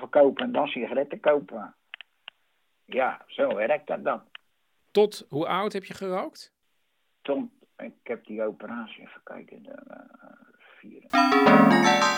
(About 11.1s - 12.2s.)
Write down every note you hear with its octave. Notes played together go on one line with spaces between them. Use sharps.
C4 D4 F5 B5
C#4 G#4
E3 G#3 A#3 C4 C#4 D5
F4 G#5 A#6
D5 F#5 A5 E6 A6 C#7
A5 C6 D#6 E6 G6 B6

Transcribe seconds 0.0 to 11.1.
verkopen en dan sigaretten kopen. Ja, zo werkt dat dan. Tot hoe oud heb je gerookt? Tot, ik heb die operatie, even kijken, de, uh,